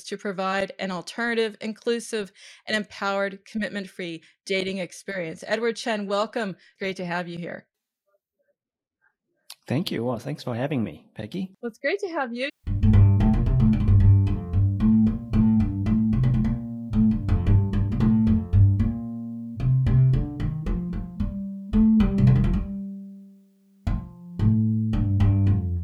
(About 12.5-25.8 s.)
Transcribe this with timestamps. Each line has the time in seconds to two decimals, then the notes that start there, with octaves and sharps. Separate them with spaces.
12.67 G2
12.83 A2
12.93 G2
13.20 A2
13.33 A#2
13.46 C3
13.60 A2
13.73 G2
13.80 A2
13.88 G2
14.00 G2
14.27 F2
14.53 G2
14.80 A2
15.07 A#2
15.33 A2
15.60 G2
15.86 A2
16.13 C3
16.23 A#2
16.34 A2
16.44 A#2
16.93 A2
17.11 G2
17.28 F2
17.47 G2
17.73 G2
17.92 A#2
18.00 A2
18.27 F2
18.53 G2
18.79 A#2
19.60 C3
19.86 C3
20.13 D3
20.40 D#3
20.66 F3
20.93 F3
21.20 G3
21.73 A3
22.00 G3
22.18 C3
22.27 D3
22.35 D#3
22.44 F3
22.53 G3
23.87 F3
24.39 A2
24.93 G2
25.20 G2
25.47 F2